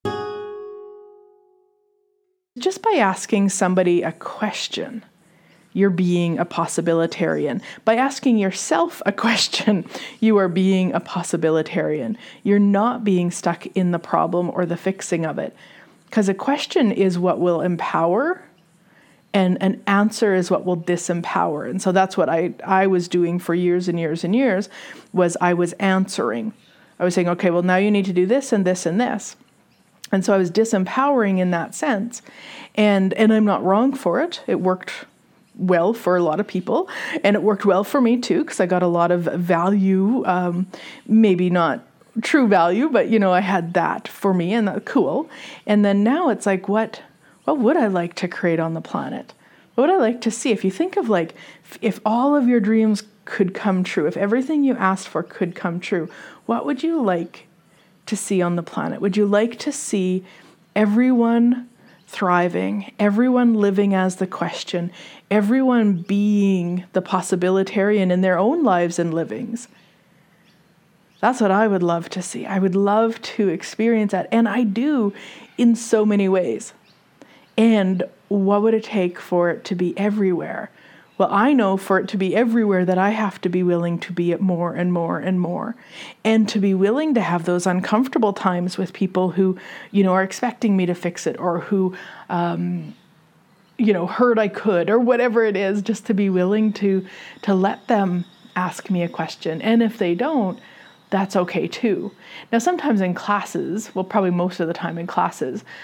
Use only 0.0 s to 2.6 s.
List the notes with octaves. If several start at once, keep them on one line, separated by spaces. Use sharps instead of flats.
F#4 G#4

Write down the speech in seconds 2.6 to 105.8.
just by asking somebody a question, you're being a possibilitarian. By asking yourself a question, you are being a possibilitarian. You're not being stuck in the problem or the fixing of it. Because a question is what will empower and an answer is what will disempower. And so that's what I, I was doing for years and years and years was i was answering. I was saying okay well now you need to do this and this and this. And so i was disempowering in that sense. And and i'm not wrong for it. It worked well for a lot of people. And it worked well for me too because i got a lot of value um, maybe not true value but you know i had that for me and that cool. And then now it's like what what would I like to create on the planet? What would I like to see? If you think of like, if all of your dreams could come true, if everything you asked for could come true, what would you like to see on the planet? Would you like to see everyone thriving, everyone living as the question, everyone being the possibilitarian in their own lives and livings? That's what I would love to see. I would love to experience that. And I do in so many ways. And what would it take for it to be everywhere? Well, I know for it to be everywhere that I have to be willing to be it more and more and more. And to be willing to have those uncomfortable times with people who, you know, are expecting me to fix it or who, um, you know, heard I could or whatever it is, just to be willing to to let them ask me a question. And if they don't, that's okay too. Now, sometimes in classes, well, probably most of the time in classes,